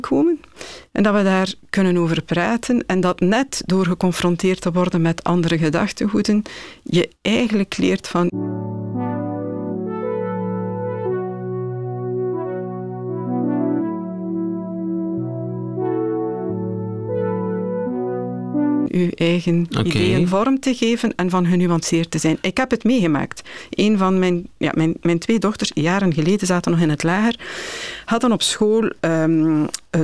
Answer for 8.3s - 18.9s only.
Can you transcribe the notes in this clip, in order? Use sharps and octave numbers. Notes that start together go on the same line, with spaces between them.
A2 F#3 D4
B3
D4
A2 F#3
A4
B4
A4
B4
A4
B2 F#3 F#4
E4
B2 F#3 F#4
E4
B3
D4
E4
D4
A2 F#3 E4
B2 F#3
F#4
A4
A2 F#3
B4
A4
B2 F#3 B3
B3
D4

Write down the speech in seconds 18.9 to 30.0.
je eigen ideeën vorm te geven en van genuanceerd te zijn. Ik heb het meegemaakt. Een van mijn, ja, mijn, mijn twee dochters, jaren geleden, zaten nog in het lager, hadden op school ehm, eh,